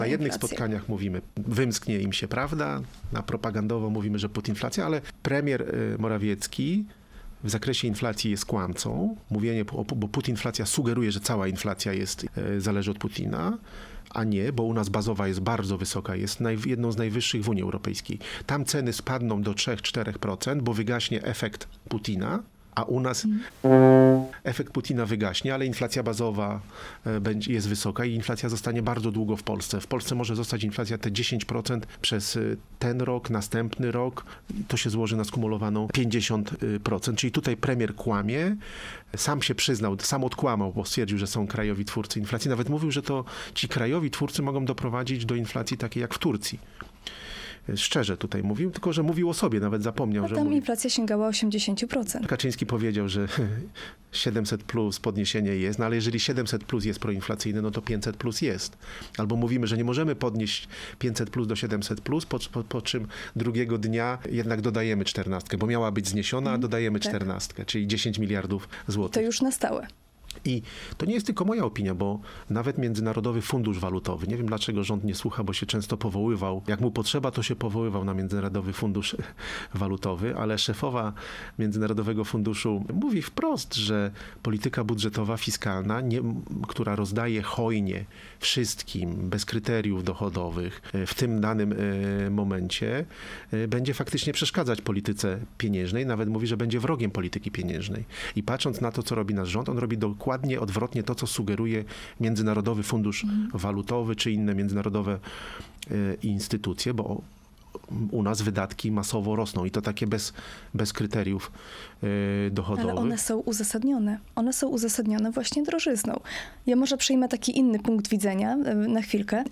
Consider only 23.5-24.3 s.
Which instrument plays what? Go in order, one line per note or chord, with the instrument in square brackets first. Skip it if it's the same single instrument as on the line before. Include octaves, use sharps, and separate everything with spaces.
[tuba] C3